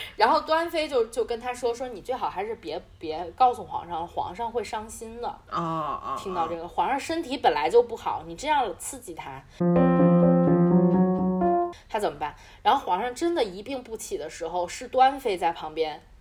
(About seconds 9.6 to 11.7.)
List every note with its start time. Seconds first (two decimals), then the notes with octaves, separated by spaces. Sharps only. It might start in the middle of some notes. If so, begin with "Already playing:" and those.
Already playing: F3
9.76 C4
9.99 F3
10.23 C4
10.47 F3
10.71 F#3
10.94 F#3
11.18 F#3
11.41 F4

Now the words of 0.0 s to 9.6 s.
然后端妃就就跟他说说，你最好还是别别告诉皇上，皇上会伤心的。听到这个，皇上身体本来就不好，你这样刺激他，